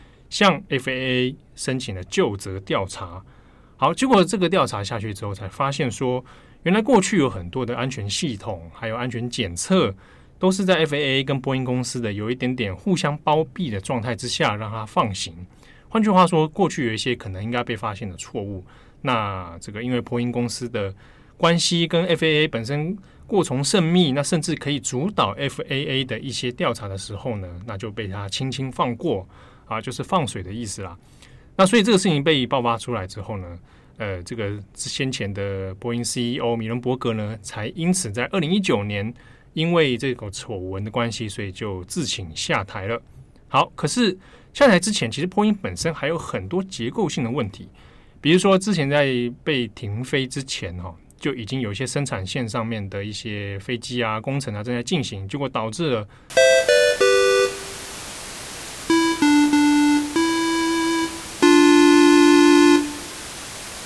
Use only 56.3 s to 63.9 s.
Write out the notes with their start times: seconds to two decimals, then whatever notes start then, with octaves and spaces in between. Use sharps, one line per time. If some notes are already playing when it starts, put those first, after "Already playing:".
56.37 C5 E5
56.69 B4 D5
57.01 G4 B4
58.90 E4
59.22 D4
59.52 D4
60.16 E4
61.42 D4 F4